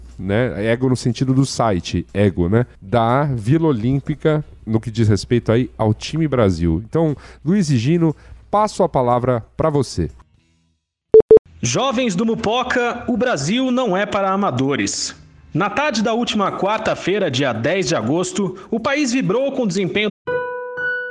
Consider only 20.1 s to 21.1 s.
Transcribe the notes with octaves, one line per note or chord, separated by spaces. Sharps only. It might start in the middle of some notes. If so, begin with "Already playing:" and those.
B4
F#6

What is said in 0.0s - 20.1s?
né? Ego no sentido do site, ego, né? Da Vila Olímpica no que diz respeito aí ao time Brasil. Então, Luiz e Gino, passo a palavra para você. Jovens do Mupoca, o Brasil não é para amadores. Na tarde da última quarta-feira, dia 10 de agosto, o país vibrou com o desempenho